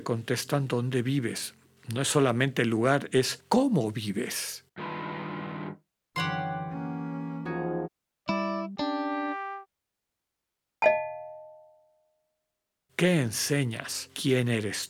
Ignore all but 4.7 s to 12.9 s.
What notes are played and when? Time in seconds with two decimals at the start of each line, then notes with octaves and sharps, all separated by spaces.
4.78 G2 D#3 F4 B4
6.16 F#2 D3 E3 G4 C#5 F#5 C6
6.70 A#3 C#4
7.45 D#2 F3 D#4 F#4 G#4
8.29 G3 E4 D5
8.79 C#4 D4 G4
10.82 D#5 F5 A5